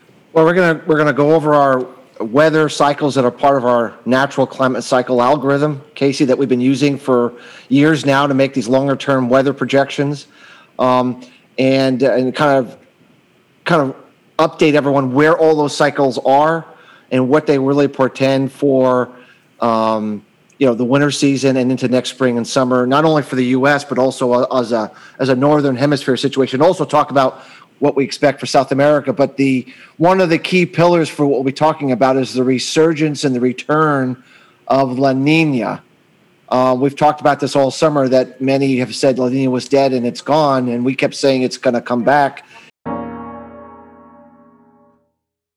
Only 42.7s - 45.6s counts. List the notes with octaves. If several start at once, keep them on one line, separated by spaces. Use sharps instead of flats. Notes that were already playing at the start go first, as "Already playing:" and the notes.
E2 A#2 A#3 C#4 D#4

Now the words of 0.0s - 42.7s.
Well, we're gonna we're gonna go over our weather cycles that are part of our natural climate cycle algorithm, Casey, that we've been using for years now to make these longer term weather projections, um, and and kind of kind of update everyone where all those cycles are and what they really portend for um, you know the winter season and into next spring and summer, not only for the U.S. but also as a as a northern hemisphere situation. Also talk about what we expect for South America. But the one of the key pillars for what we'll be talking about is the resurgence and the return of La Nina. Uh, we've talked about this all summer that many have said La Nina was dead and it's gone, and we kept saying it's going to come back.